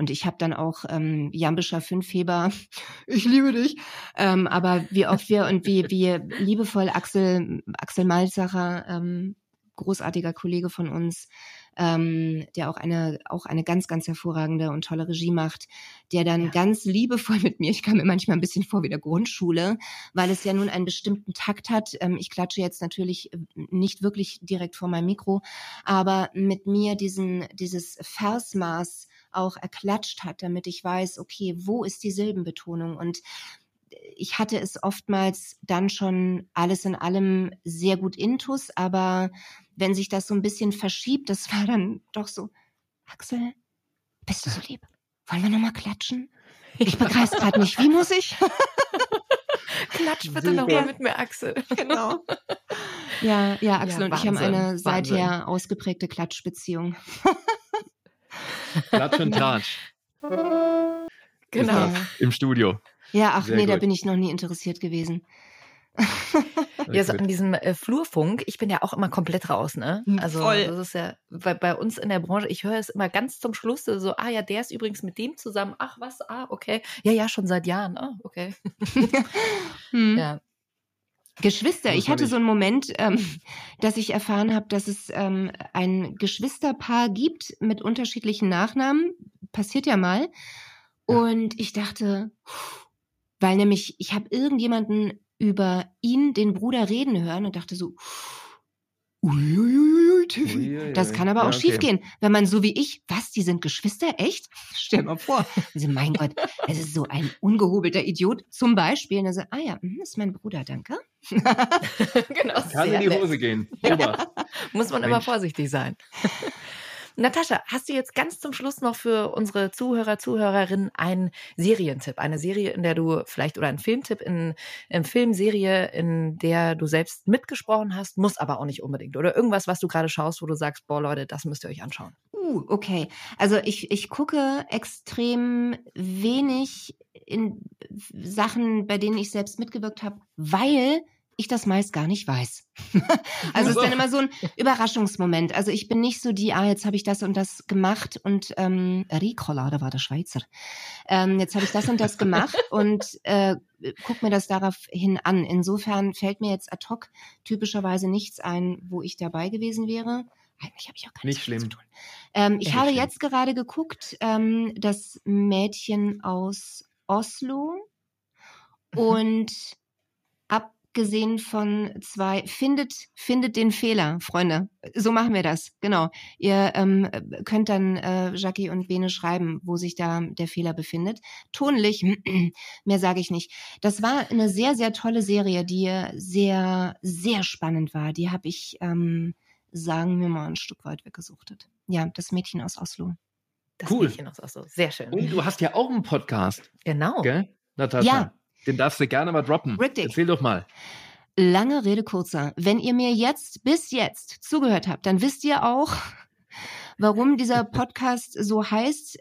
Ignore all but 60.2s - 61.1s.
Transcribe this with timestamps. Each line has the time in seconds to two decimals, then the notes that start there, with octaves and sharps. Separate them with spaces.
60.23 D4
60.30 F#3
60.37 E4
60.43 F4
60.50 E4